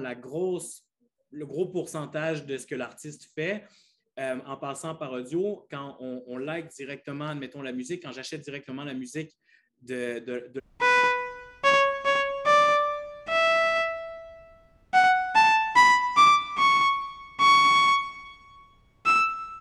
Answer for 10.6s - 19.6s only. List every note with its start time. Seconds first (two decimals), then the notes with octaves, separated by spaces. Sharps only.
10.82 B4
11.64 C#5
12.05 C#5
12.46 D5
13.29 E5
14.94 F#5
15.35 A5
15.76 B5
16.17 D6
16.59 C#6
17.41 C#6
19.06 E6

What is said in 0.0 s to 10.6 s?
la grosse, le gros pourcentage de ce que l'artiste fait, euh, en passant par audio, quand on, like directement, admettons la musique, quand j'achète directement la musique de,